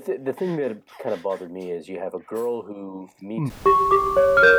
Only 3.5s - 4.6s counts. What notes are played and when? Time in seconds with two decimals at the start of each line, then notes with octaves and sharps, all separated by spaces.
3.66 G4 C#6
3.91 G4 D6
4.17 C#5
4.37 F6
4.43 A#4 G6